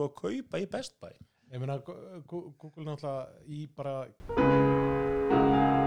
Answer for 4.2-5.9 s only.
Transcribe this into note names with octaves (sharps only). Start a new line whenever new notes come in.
A#4
C#2 C#3 G#3 G#4 B4
C#2 C#3 G#3 F#4 A#4
F5 G#5